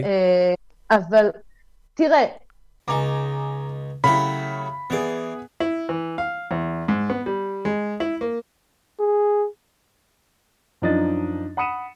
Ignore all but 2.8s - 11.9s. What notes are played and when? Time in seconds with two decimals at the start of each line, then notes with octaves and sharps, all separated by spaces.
2.88 C#2 D#4 G#5 A#5 D6
4.04 C#3 F#3 A3 E4 G4 B5
4.90 E3 B3 G#4 D5
5.60 E4
5.89 E3
6.18 F5
6.51 E2
6.88 G#2
7.10 B3
7.26 G3
7.65 G#3
8.00 E4
8.21 A#3
8.99 G#4
10.82 F#2 F3 D4 D#4 D#5 A6
11.57 F#5 B5 D#6 C#7 D#7 E7